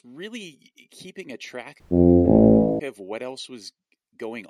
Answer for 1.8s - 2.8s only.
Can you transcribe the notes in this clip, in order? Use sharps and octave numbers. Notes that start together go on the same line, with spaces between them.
F2
A1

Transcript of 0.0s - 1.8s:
really keeping a track